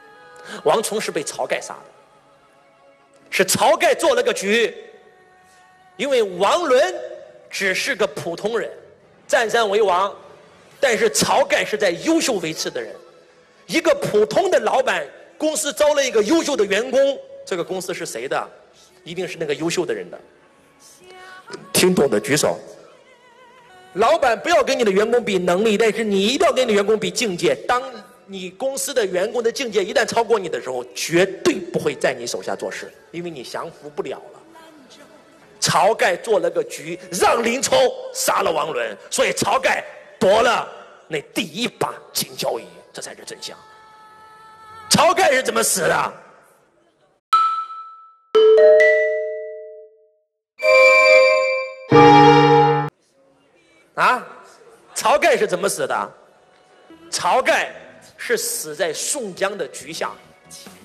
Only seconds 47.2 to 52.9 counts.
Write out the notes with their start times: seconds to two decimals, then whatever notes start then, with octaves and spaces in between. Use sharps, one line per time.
47.33 E6
48.35 A4
48.58 D#5
48.80 B6
50.63 C5 D#5 D7
51.92 D3 G#4 A#4 D6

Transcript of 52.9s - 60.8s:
啊？晁盖是怎么死的？晁盖是死在宋江的局下。